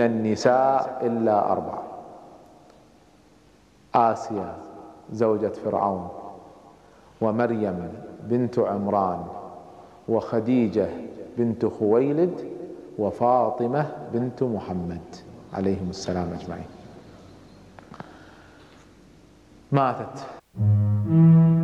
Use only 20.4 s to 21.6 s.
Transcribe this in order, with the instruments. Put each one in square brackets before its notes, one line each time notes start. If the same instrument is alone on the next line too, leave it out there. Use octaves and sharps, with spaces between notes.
[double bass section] G#2
E3